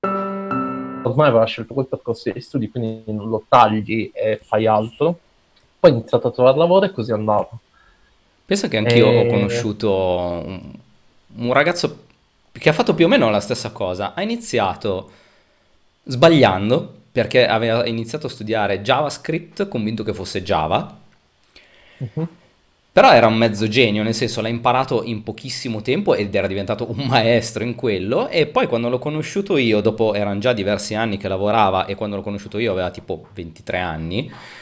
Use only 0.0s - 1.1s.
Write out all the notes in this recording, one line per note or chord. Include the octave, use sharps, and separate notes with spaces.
G3 E6
C3 E6